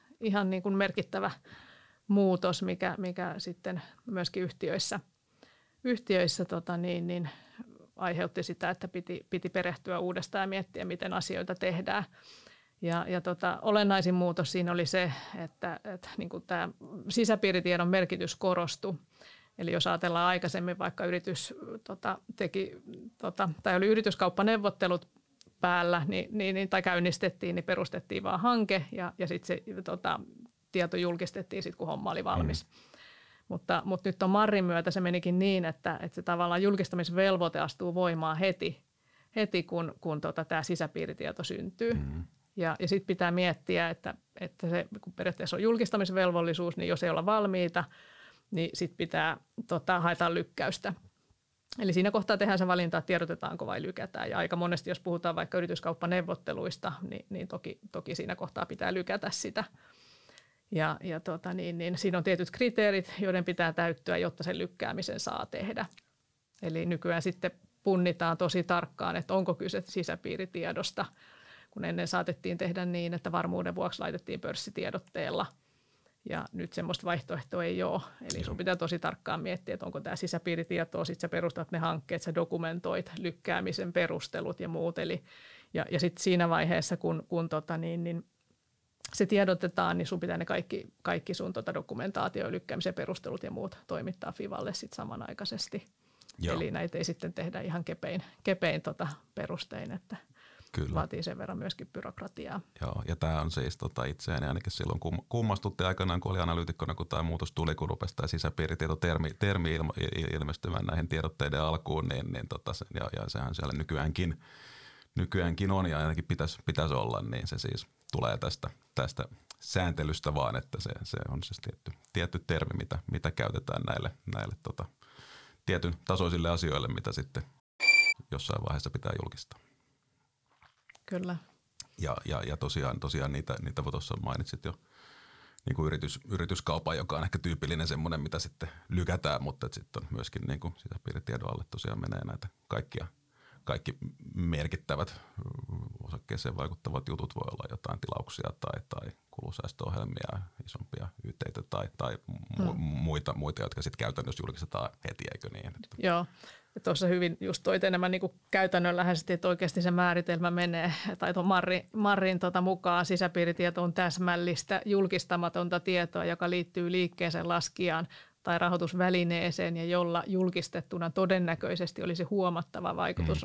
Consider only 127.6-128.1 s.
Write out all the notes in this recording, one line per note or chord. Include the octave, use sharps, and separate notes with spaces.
D7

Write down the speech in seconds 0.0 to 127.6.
ihan niin kuin merkittävä muutos, mikä, mikä sitten myöskin yhtiöissä, yhtiöissä tota niin, niin aiheutti sitä, että piti, piti perehtyä uudestaan ja miettiä, miten asioita tehdään– ja, ja tota, olennaisin muutos siinä oli se, että, että niin kuin tämä sisäpiiritiedon merkitys korostui. Eli jos ajatellaan aikaisemmin, vaikka yritys tota, teki, tota, tai oli yrityskauppaneuvottelut päällä niin, niin, niin, tai käynnistettiin, niin perustettiin vaan hanke ja, ja sitten se tota, tieto julkistettiin sitten, kun homma oli valmis. Mm. Mutta, mutta nyt on Marrin myötä se menikin niin, että, että se tavallaan julkistamisvelvoite astuu voimaan heti, heti kun, kun tota, tämä sisäpiiritieto syntyy. Mm. Ja, ja sitten pitää miettiä, että, että se, kun periaatteessa on julkistamisvelvollisuus, niin jos ei olla valmiita, niin sitten pitää tota, haeta lykkäystä. Eli siinä kohtaa tehdään se valinta, että tiedotetaanko vai lykätään. Ja aika monesti, jos puhutaan vaikka yrityskauppaneuvotteluista, niin, niin toki, toki siinä kohtaa pitää lykätä sitä. Ja, ja tota, niin, niin siinä on tietyt kriteerit, joiden pitää täyttyä, jotta sen lykkäämisen saa tehdä. Eli nykyään sitten punnitaan tosi tarkkaan, että onko kyse sisäpiiritiedosta– kun ennen saatettiin tehdä niin, että varmuuden vuoksi laitettiin pörssitiedotteella. Ja nyt semmoista vaihtoehtoa ei ole. Eli sun pitää tosi tarkkaan miettiä, että onko tämä sisäpiiritietoa, sitten sä perustat ne hankkeet, sä dokumentoit lykkäämisen perustelut ja muut. Eli, ja, ja sitten siinä vaiheessa, kun, kun tota niin, niin se tiedotetaan, niin sun pitää ne kaikki, kaikki sun tota dokumentaatio, lykkäämisen perustelut ja muut toimittaa FIValle sitten samanaikaisesti. Joo. Eli näitä ei sitten tehdä ihan kepein, kepein tota perustein, että– Kyllä. vaatii sen verran myöskin byrokratiaa. Joo, ja tämä on siis tota, itseäni ainakin silloin kum, kummastutti aikanaan, kun oli analyytikkona, kun tämä muutos tuli, kun rupesi tämä sisäpiiritietotermi termi ilma, ilmestymään näihin tiedotteiden alkuun, niin, niin tota, ja, ja sehän siellä nykyäänkin, nykyäänkin on ja ainakin pitäisi, pitäisi olla, niin se siis tulee tästä, tästä sääntelystä vaan, että se, se on siis tietty, tietty termi, mitä, mitä käytetään näille, näille tota, tietyn tasoisille asioille, mitä sitten